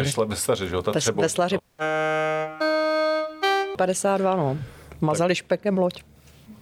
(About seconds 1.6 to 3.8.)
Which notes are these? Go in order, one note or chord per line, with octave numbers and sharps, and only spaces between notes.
D#3
D#4
G4